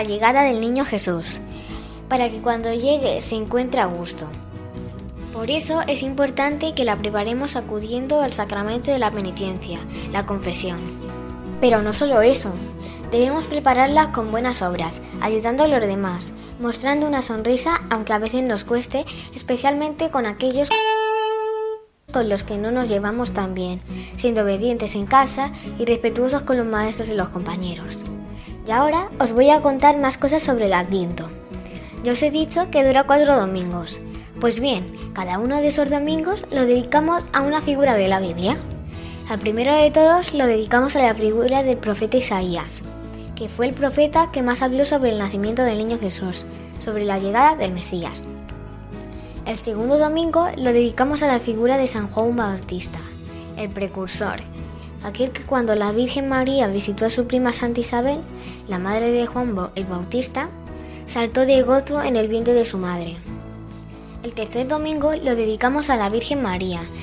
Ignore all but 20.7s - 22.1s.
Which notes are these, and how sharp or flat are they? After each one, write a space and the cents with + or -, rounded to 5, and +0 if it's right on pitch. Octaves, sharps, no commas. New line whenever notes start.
A4 -10 A5 -10